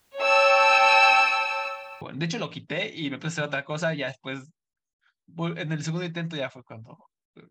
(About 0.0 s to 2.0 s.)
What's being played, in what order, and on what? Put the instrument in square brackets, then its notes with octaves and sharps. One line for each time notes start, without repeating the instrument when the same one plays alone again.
[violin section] C#5 G5 A5 E6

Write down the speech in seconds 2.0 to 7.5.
bueno, de hecho lo quité y me puse a hacer otra cosa y ya después, en el segundo intento ya fue cuando